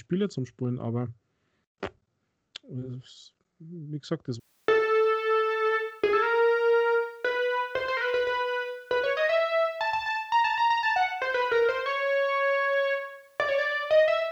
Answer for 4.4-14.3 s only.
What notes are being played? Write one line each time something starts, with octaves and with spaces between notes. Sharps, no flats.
A4
G#4
A4
A#4
B4
C5
C5
A#4
B4
B4
B4
B4
C#5
D#5
E5
A5
A5
A5
A#5
A5
A#5
A#5
A5
F#5
C5
B4
A#4
C5
C#5
D5
C#5
D5
D#5
E5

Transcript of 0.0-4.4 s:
Spiele zum Spulen. Aber wie gesagt, das,